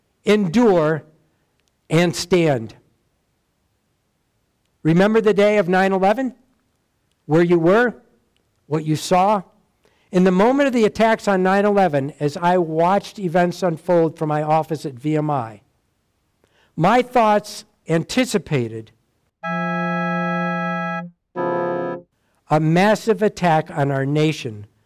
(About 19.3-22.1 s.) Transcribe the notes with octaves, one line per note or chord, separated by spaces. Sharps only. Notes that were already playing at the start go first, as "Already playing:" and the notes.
F3 E5 G#5
A1 C#3 F3 B3 E4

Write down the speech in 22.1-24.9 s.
a massive attack on our nation